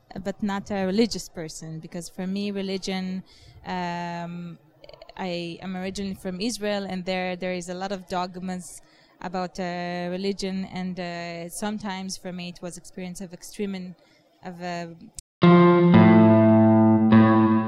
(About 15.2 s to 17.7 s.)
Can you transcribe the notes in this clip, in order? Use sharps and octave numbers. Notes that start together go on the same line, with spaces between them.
F3
A2
A2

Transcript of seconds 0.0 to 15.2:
but not a religious person, because for me, religion, um, I am originally from Israel, and there there is a lot of dogmas about uh, religion, and uh, sometimes for me it was experience of extreme of uh,